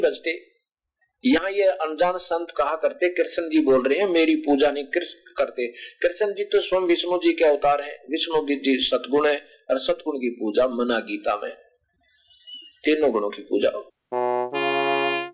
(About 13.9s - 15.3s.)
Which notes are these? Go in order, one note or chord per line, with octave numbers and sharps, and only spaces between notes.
B2
C#3 F4